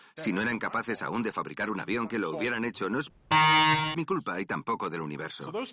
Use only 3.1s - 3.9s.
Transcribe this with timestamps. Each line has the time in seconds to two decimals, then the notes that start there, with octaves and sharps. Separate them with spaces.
3.32 D#3